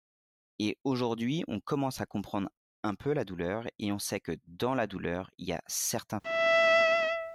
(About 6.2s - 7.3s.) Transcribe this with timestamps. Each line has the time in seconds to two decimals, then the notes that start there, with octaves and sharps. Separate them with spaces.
6.30 E5